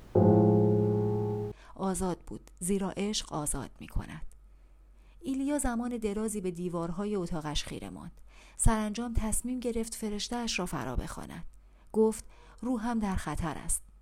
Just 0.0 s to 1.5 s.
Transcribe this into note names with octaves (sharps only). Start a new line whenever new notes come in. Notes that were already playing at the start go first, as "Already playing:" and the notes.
A2 F3 G#3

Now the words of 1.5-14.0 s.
آزاد بود زیرا عشق آزاد می کند ایلیا زمان درازی به دیوارهای اتاقش خیره ماند. سرانجام تصمیم گرفت فرشتهاش را فرا بخواند. گفت روحم در خطر است.